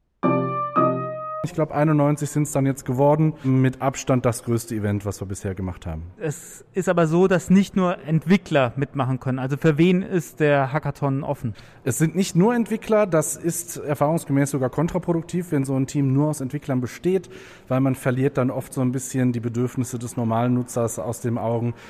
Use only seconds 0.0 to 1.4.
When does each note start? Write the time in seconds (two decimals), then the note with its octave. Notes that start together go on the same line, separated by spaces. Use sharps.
0.23 C3 F3 D5 D6
0.76 C3 F3 D#5 D#6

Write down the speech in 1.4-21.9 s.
Ich glaube 91 sind es dann jetzt geworden. Mit Abstand das größte Event, was wir bisher gemacht haben. Es ist aber so, dass nicht nur Entwickler mitmachen können. Also für wen ist der Hackathon offen? Es sind nicht nur Entwickler. Das ist erfahrungsgemäß sogar kontraproduktiv, wenn so ein Team nur aus Entwicklern besteht, weil man verliert dann oft so ein bisschen die Bedürfnisse Bedürfnisse des normalen Nutzers aus den Augen.